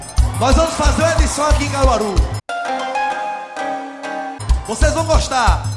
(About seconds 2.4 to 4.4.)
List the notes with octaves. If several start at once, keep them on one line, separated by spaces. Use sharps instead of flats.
F5
F3 G#3 C4
C6
G#5
F3 G#3
D#3 G3 C#4
D#3 G3 C#4